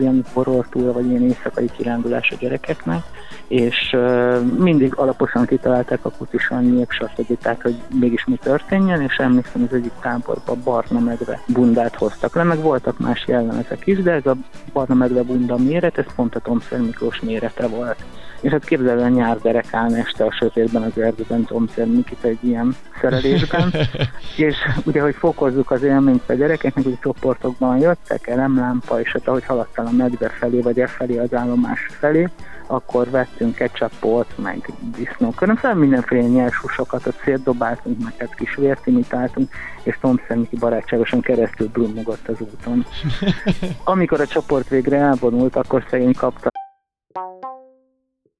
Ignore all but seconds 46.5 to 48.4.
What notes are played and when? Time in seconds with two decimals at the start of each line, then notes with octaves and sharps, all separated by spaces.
46.55 G5
47.16 F#3
47.43 C4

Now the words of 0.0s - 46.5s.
ilyen horror túra, vagy ilyen éjszakai kirándulás a gyerekeknek, és mindig alaposan kitalálták a kutis annyiek, stb. Tehát, hogy mégis mi történjen, és emlékszem, az egyik táborban barna medve bundát hoztak le, meg voltak más jellemezek is, de ez a barna medve bunda méret, ez pont a Tomszer Miklós mérete volt. És hát képzeld el, nyár derekán este a sötétben az erdőben Tomszer Mikit egy ilyen szerelésben, és ugye, hogy fokozzuk az élményt a gyerekeknek, hogy csoportokban jöttek, elemlámpa, és hát ahogy haladtál a medve felé, vagy e felé az állomás felé, akkor vettünk ketchupot, meg disznóköröm, fel mindenféle nyers húsokat, ott szétdobáltunk, meg hát kis vért imitáltunk, és Tom Szemiki barátságosan keresztül brummogott az úton. Amikor a csoport végre elvonult, akkor szegény kapta